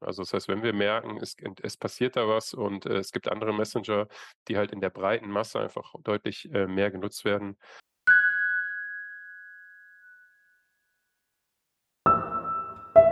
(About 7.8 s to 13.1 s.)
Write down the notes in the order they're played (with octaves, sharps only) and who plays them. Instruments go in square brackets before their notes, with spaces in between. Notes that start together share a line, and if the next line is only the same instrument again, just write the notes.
[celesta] F#6 G#6
[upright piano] E6
E5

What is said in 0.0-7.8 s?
Also das heißt, wenn wir merken, es, es passiert da was und äh, es gibt andere Messenger, die halt in der breiten Masse einfach deutlich äh, mehr genutzt werden,